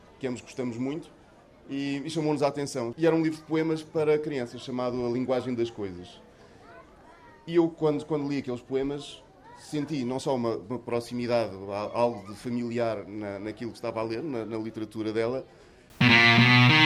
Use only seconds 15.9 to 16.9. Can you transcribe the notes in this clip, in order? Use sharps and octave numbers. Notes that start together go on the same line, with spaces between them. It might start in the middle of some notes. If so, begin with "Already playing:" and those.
B2
A#2
B2
D#3